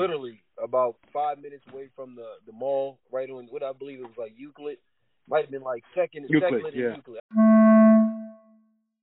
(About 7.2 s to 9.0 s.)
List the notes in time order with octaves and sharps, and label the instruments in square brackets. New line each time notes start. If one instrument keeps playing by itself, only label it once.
[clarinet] A3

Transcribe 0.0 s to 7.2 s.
literally about five minutes away from the the mall, right on what I believe it was like Euclid. Might have been like second Euclid, second yeah. Euclid.